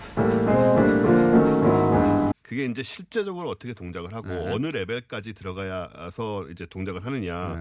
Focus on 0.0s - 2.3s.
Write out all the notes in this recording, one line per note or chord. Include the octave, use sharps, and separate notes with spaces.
A2 E3 G3 A#3
B2 G#3 C4
A2 E3 G3 A#3 D4
D3 F3 A#3 D4
D#3 F#3 A3 C#4
G#2 D#3 F#3 B3 E4
G2 E3 G#3 B3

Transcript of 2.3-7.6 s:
그게 이제 실제적으로 어떻게 동작을 하고 네. 어느 레벨까지 들어가야서 이제 동작을 하느냐.